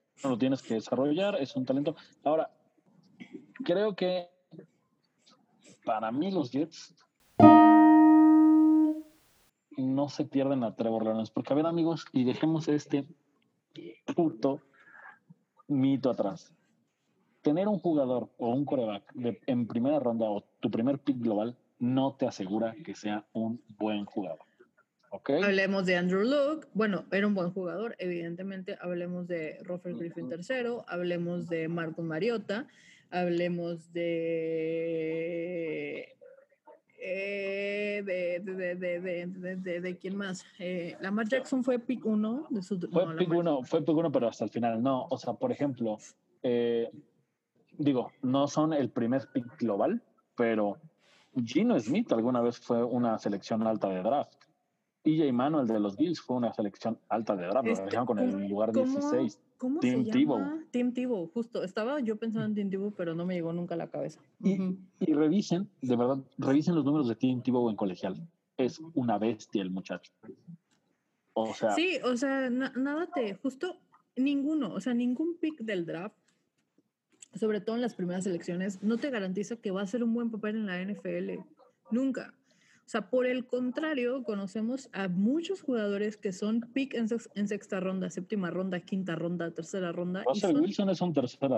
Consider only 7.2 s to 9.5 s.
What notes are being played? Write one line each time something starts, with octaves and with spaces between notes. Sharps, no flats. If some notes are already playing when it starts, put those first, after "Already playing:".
D#4 F5